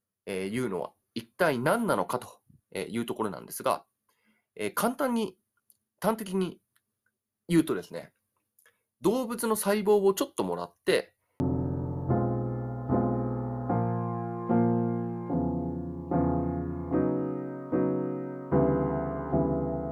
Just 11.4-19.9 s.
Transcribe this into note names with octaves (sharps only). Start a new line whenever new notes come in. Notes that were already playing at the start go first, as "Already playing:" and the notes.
Already playing: F1 F2 D3 F#3
B1 B2 G#3 C4 F4
B1 B2 G#3 C4 F4
A#2 F3 A#3
A#2 F3 A#3
E2 C#3 F3
E2 C#3 F3
C#3 F#3 B3 D#4
C#3 F#3 B3 D#4
D2 C#3 E3 G3 B3
D2 C#3 E3 G3 B3